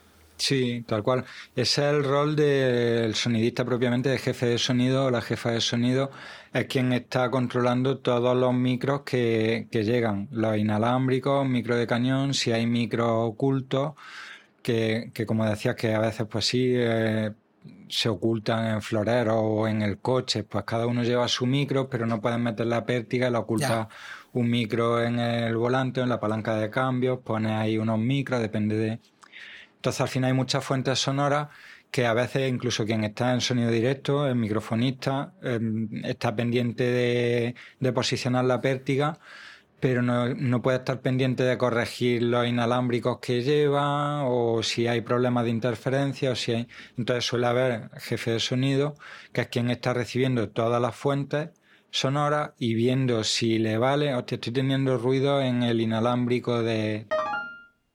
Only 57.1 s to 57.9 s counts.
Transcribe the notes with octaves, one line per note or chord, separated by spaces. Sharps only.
D#5
D6
G#5
F6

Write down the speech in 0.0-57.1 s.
Sí, tal cual. Ese es el rol del sonidista propiamente, de jefe de sonido o la jefa de sonido, es quien está controlando todos los micros que, que llegan, los inalámbricos, micro de cañón, si hay micros ocultos, que, que como decías que a veces pues sí eh, se ocultan en floreros o en el coche, pues cada uno lleva su micro, pero no pueden meter la pértiga y la oculta un micro en el volante o en la palanca de cambios, pone ahí unos micros, depende de entonces al final hay muchas fuentes sonoras que a veces incluso quien está en sonido directo, el microfonista, em, está pendiente de, posicionar la pértiga, pero no, no, puede estar pendiente de corregir los inalámbricos que lleva o si hay problemas de interferencia o si hay... Entonces suele haber jefe de sonido, que es quien está recibiendo todas las fuentes sonoras y viendo si le vale, o te estoy teniendo ruido en el inalámbrico de